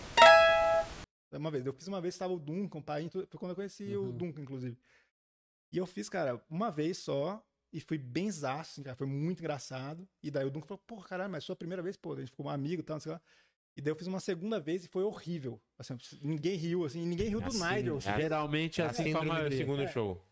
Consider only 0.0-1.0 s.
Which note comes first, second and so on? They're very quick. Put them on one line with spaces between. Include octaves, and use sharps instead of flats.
A#5 E5 G#5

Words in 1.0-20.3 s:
Uma vez. Eu fiz uma vez, estava o Duncan, o pai, foi quando eu conheci o Duncan, inclusive. E eu fiz, cara, uma vez só, e fui bem zaço, assim, cara, foi muito engraçado. E daí o Duncan falou, porra, caralho, mas sua primeira vez, pô, a gente ficou um amigo e tal, não sei lá. E daí eu fiz uma segunda vez e foi horrível. Assim, ninguém riu, assim, ninguém riu do Assim, Nigel. é- Geralmente é A assim com a síndrome do maioria. segundo show.